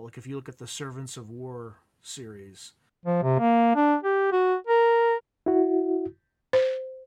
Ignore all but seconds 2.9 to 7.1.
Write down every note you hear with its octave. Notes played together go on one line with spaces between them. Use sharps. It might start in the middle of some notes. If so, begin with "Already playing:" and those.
F3
C3
A#3
D4
G4
F#4
A#4
E4 F#4
C5